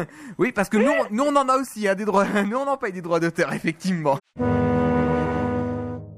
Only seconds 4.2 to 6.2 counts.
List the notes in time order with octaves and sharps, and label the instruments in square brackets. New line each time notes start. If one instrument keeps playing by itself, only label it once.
[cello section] E2 G#2 D#3 [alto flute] B3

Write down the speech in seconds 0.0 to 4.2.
oui parce que nous nous on en a aussi hein, des droits. Nous on en paye des droits d'auteur effectivement.